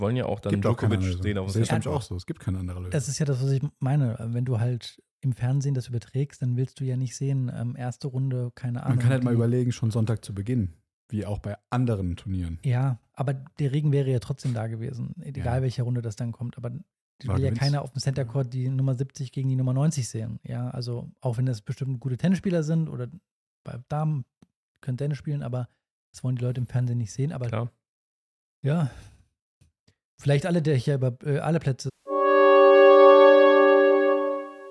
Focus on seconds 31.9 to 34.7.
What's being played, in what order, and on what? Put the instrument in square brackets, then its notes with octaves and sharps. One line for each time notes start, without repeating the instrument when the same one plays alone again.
[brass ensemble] D4 G4 C#5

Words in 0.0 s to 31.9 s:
wollen ja auch dann gibt Djokovic sehen auf dem Das ist auch so. Es gibt keine andere Lösung. Das ist ja das, was ich meine. Wenn du halt im Fernsehen das überträgst, dann willst du ja nicht sehen, ähm, erste Runde, keine Ahnung. Man kann halt mal überlegen, schon Sonntag zu Beginn, wie auch bei anderen Turnieren. Ja, aber der Regen wäre ja trotzdem da gewesen, egal ja. welche Runde das dann kommt. Aber die will ja keiner auf dem Center Court die Nummer 70 gegen die Nummer 90 sehen. Ja, also auch wenn das bestimmt gute Tennisspieler sind oder bei Damen können Tennis spielen, aber das wollen die Leute im Fernsehen nicht sehen, aber Klar. ja. Vielleicht alle Dächer über äh, alle Plätze